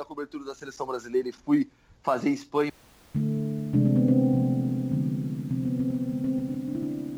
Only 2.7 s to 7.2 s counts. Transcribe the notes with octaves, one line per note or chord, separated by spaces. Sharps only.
D3 A3
C3 E3 G#3 D4
C4
B3
C4
C3 F3 A3
D3 F3 G#3 B3
C3 F3 G#3 C4
B3
C4
B3
C4
D3 G#3 B3
C4
C4
D4
C4
D3 A3 D4 E4
D4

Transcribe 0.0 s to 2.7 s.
cobertura da seleção brasileira e fui fazer Espanha